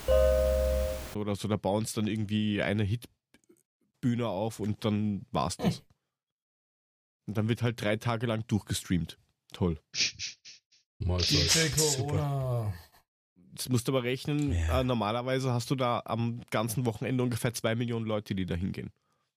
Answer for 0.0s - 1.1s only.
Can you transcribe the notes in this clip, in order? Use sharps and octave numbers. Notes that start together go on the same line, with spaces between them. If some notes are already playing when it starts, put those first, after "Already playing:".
C2 C5 D#5